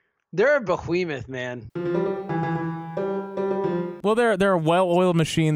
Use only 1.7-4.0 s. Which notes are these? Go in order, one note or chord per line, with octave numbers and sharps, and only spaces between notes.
F3
F3
G3
G3
E3
E3
E3
G3
G3
G3
F3